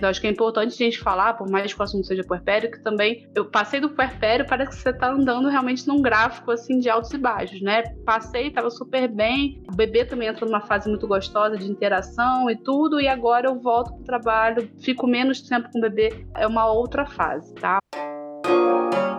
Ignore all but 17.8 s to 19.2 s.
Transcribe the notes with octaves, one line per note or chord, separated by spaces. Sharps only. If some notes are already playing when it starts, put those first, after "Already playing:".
D3
D3 F3 F#3 A#3 F4 A#4 C#5 D#6
A#3 G4 G#5
G3 C#4